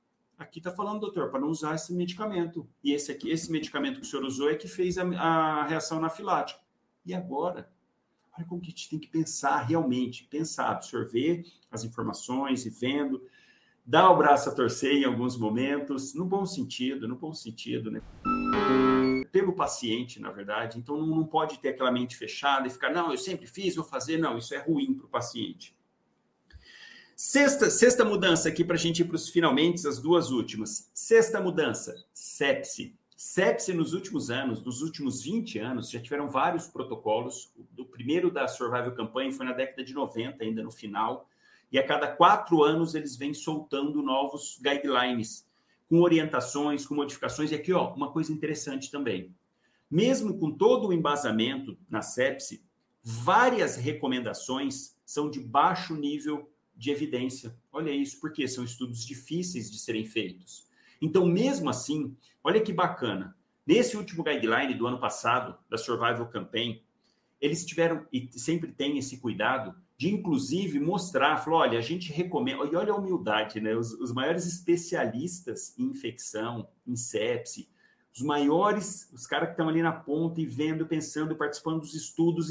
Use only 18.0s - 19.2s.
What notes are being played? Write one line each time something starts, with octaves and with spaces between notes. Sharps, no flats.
G1 E6
G2 G#3 G#4
C3
C#7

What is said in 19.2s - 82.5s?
Pelo paciente, na verdade. Então não, não pode ter aquela mente fechada e ficar, não, eu sempre fiz, vou fazer, não, isso é ruim para o paciente. Sexta, sexta mudança aqui para a gente ir para os finalmente, as duas últimas. Sexta mudança, sepse. Sepse nos últimos anos, nos últimos 20 anos, já tiveram vários protocolos. O primeiro da Survival Campaign foi na década de 90, ainda no final. E a cada quatro anos eles vêm soltando novos guidelines, com orientações, com modificações. E aqui, ó, uma coisa interessante também. Mesmo com todo o embasamento na sepse, várias recomendações são de baixo nível de evidência. Olha isso, porque são estudos difíceis de serem feitos. Então, mesmo assim, olha que bacana. Nesse último guideline do ano passado, da Survival Campaign, eles tiveram, e sempre têm esse cuidado, de inclusive mostrar, falou, olha, a gente recomenda, e olha a humildade, né? Os, os maiores especialistas em infecção, em sepse, os maiores, os caras que estão ali na ponta e vendo, pensando, participando dos estudos